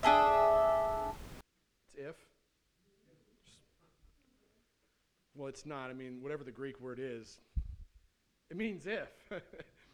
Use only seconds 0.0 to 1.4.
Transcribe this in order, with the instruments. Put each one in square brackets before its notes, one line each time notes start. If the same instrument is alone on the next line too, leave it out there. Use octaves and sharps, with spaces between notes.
[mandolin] D4 G#4 A4 E5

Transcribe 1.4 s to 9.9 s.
It's if. Well, it's not. I mean, whatever the Greek word is, it means if.